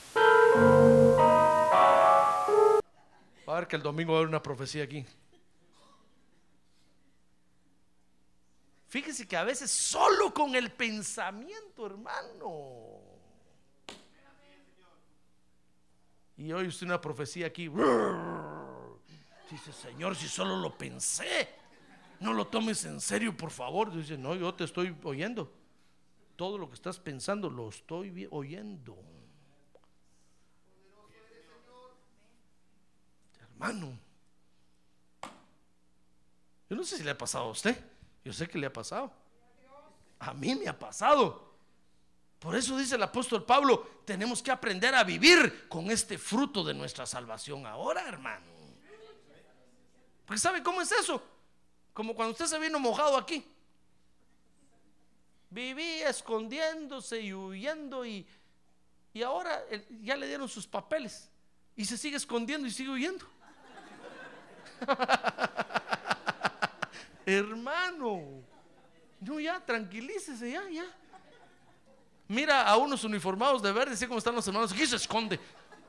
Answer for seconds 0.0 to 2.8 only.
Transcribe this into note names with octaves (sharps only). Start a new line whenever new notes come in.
A4 A#4 B5 F6 G6
G1 A#3 A#4 C5
D#5 A#5 B5
C#5 E5 F#5 G#5 C#6 D6
G#4 A4